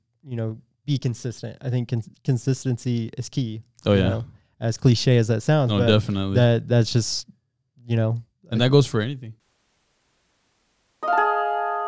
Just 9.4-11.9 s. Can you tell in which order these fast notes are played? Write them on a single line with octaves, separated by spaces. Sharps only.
D#5 F5 A5 G#4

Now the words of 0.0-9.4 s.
you know, be consistent. I think cons- consistency is key. Oh you yeah. know, as cliche as that sounds, no, but definitely. that that's just you know and that goes for anything.